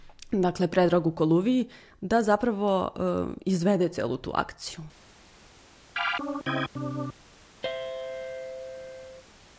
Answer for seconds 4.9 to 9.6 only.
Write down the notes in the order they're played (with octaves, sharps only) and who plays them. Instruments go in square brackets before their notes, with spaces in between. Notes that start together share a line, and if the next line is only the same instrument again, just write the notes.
[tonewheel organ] F5 G5 G#5 B5 D6 F6
C#4 D4
C#3 C4 E4 D#5 G5 G#6
C3 D4
[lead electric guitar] C5 E5